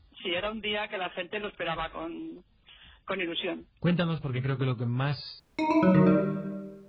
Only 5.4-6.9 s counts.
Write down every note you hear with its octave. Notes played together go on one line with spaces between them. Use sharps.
D#4
E4
F#3
D#3
G3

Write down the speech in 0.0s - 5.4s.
Sí, era un día que la gente lo esperaba con, con ilusión. Cuéntanos, porque creo que lo que más